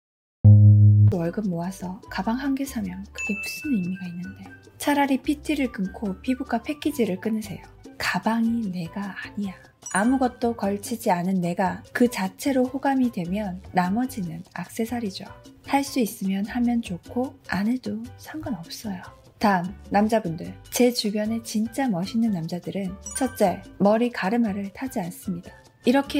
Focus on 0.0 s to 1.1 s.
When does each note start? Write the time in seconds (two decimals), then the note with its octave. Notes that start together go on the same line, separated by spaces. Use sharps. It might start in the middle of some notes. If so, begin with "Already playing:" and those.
0.45 G#2